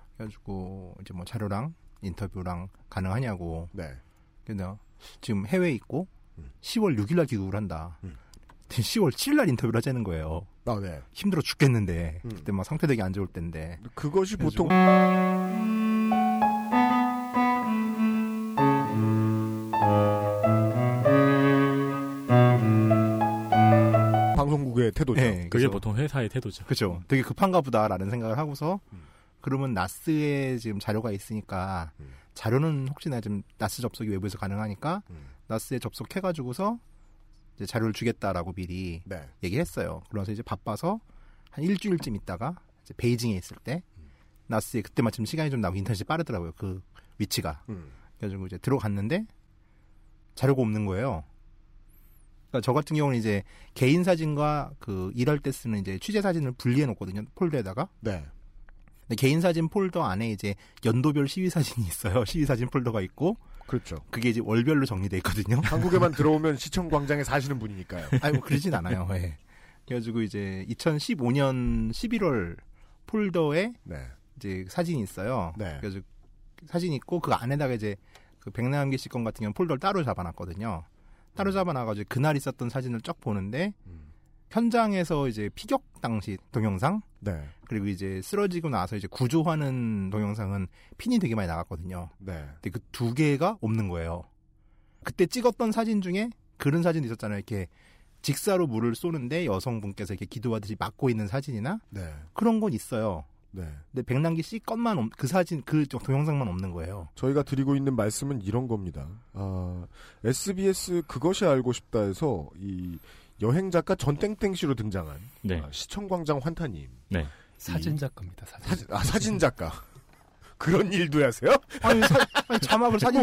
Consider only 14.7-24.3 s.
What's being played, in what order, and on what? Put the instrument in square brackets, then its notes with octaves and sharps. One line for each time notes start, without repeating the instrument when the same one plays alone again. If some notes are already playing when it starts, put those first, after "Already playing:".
Already playing: [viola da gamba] F#3
[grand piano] D5
[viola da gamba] A3
[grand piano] F#5
G#5
[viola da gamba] B3 [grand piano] A5
[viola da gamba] B3 [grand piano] B5
[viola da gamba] A3
A3
[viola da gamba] C#3 [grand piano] A5
[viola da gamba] A2
[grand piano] A5
[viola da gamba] G#2 [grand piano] G#5
[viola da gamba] A2 [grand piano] E5
[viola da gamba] B2
[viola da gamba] C#3 [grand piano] D5
[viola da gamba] B2
A2
[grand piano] E5
G#5
[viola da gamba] A2 [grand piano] F#5
[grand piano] D5
E5
F#5